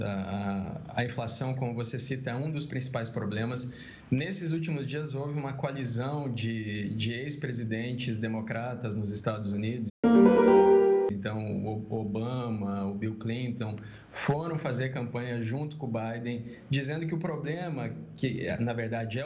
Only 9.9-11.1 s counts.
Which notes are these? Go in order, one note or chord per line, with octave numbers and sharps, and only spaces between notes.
A#3
G3
B4
A#4
G4